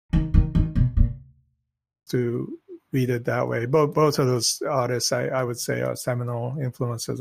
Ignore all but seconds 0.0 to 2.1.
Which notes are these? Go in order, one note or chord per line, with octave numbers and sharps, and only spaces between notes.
D#3
D#3
D#3
B2
A#2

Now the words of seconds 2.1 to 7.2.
to read it that way. Both both of those artists, I, I would say, are seminal influences